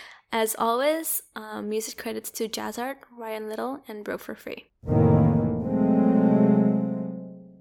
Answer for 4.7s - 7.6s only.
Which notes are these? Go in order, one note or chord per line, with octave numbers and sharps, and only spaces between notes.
F1 A2 D#3 E3 A#3
C3 F#3 G#3 A3 C4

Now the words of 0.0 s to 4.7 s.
As always, um, music credits to Jazzart, Ryan Little, and Broke for Free.